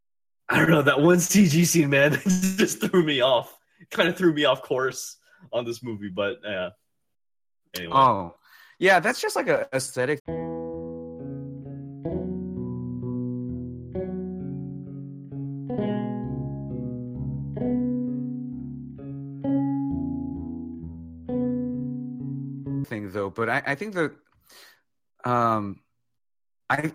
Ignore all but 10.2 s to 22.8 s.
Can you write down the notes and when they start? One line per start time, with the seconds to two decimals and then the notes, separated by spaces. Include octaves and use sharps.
10.28 E2 E3
10.74 E2
11.20 C#3
11.65 C#3
12.05 E3
12.12 E2 F#3
12.57 B2
13.02 B2
13.49 E2
13.95 E2 F#3
14.40 C#3
14.87 C#3
15.32 C#3
15.70 B3
15.78 B2 G#3
16.24 C#2
16.70 B2
17.15 C#2
17.57 G#3
17.61 C#3 B3
18.07 C#3
18.53 C#2
18.99 C#3
19.44 C#3 C#4
19.91 E2
20.36 E2
20.83 E2
21.28 C#3 B3
21.73 C#3
22.20 C#3
22.66 C#3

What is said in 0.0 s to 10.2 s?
I don't know that one CG scene, man, just threw me off. Kind of threw me off course on this movie, but yeah. Anyway, Oh, yeah, that's just like a aesthetic